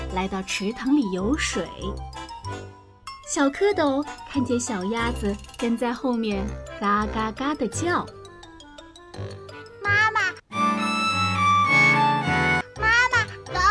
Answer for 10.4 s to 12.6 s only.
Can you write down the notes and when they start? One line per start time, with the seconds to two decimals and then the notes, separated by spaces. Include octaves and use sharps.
10.51 A2 G3 D4 D6
10.80 E6
11.09 G2 F#3 C#4
11.38 D6
11.66 C#3 E3 A3 D4 C#6
11.94 A5
12.23 E2 D3 F#3 B3 F#5